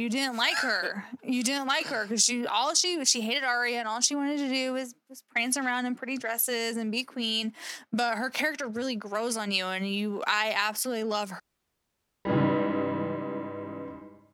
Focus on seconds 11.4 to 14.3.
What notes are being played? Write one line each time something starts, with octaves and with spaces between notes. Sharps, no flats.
G#2 C#3 E3 G3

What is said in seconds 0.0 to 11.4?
You didn't like her. You didn't like her because she all she she hated Arya and all she wanted to do was was prance around in pretty dresses and be queen. But her character really grows on you, and you. I absolutely love her.